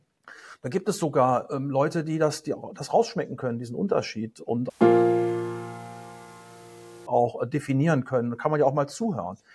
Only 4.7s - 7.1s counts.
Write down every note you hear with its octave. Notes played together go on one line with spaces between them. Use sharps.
A#2 F3 A#3 F4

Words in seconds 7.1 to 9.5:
auch äh, definieren können. Da kann man ja auch mal zuhören.